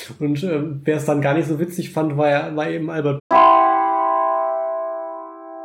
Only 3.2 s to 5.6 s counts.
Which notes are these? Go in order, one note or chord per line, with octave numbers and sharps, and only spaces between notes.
E4 G4 F#5 C6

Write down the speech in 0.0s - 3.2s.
Und ähm, wer es dann gar nicht so witzig fand, war, ja, war eben Albert